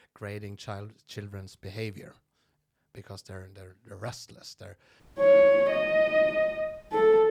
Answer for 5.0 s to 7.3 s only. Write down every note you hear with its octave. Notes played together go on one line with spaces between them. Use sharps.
C#5
D#5
A4